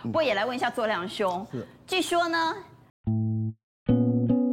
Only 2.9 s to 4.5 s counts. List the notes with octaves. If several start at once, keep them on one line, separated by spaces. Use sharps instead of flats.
A2
A#2 B3 C#4
B3 C#4